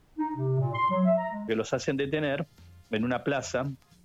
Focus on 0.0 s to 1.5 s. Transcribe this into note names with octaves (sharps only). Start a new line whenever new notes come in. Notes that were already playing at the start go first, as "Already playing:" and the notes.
D#4
C3
A#2
C6
F#3
E5
A#5
G#3